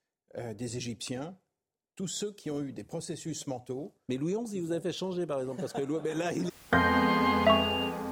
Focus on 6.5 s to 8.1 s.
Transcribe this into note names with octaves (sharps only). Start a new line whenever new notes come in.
F2 G#3 B3 G#4 C6 G6 A#6
E5 C#6 F7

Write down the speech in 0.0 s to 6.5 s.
euh, des Égyptiens, tous ceux qui ont eu des processus mentaux. Mais Louis XI, il vous a fait changer, par exemple, parce que mais là, il